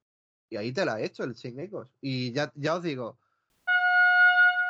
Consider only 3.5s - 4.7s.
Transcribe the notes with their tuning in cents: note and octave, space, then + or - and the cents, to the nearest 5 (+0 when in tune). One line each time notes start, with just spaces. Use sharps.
F#5 -40